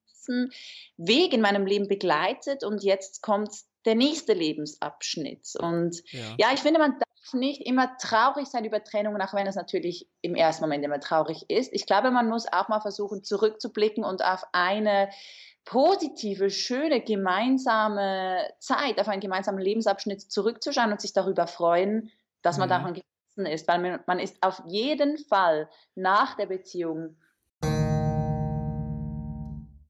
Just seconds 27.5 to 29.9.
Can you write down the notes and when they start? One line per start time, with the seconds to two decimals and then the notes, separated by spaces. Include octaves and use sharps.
27.63 A1 D2 D#3